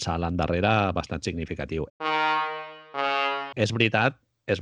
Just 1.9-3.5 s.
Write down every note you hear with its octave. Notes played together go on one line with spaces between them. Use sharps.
D#3
C#3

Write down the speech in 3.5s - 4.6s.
És veritat, és